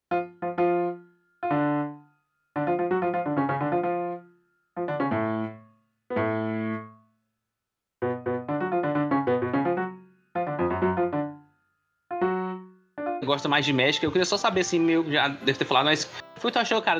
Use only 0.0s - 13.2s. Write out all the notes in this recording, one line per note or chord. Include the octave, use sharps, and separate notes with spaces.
F3 F4
F3 F4
F3 F4
F4
D3 D4
D3 D4
F3 F4
F3 F4
F#3 F#4
F3 F4
F3 F4
D3 D4
C#3 C#4
C#3 C#4
D3 D4
F3 F4
F3 F4
F3 F4
D3 D4
C#3 C#4
A2 A3
B3
A2 A3
B2 B3
B2 B3
D3 D4
F#3 F#4
F3 F4
D3 D4
D3 D4
C#3 C#4
B2 B3
B2 B3
C#3 C#4
F3 F4
F#3 F#4
F3 F4
D3 D4
F2 F3
F#2 F#3
F#2 F#3
F3 F4
D3 D4
F4
F#3 F#4
D4
F4